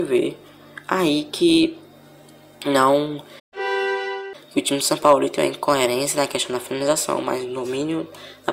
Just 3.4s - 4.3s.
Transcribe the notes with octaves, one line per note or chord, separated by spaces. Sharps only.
G4 B4